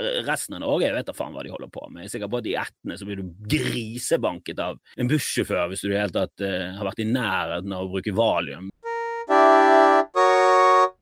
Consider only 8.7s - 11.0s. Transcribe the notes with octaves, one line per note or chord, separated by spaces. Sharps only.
A#4
D4 E4 G4 D5 E5
F#4 A#4 C#5 C#6 D#6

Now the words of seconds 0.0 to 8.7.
Resten av Norge jeg vet da faen hva de holder på med. Jeg er sikker på at i Etne så blir du grisebanket av en bussjåfør hvis du i det hele tatt uh, har vært i nærheten av å bruke valium.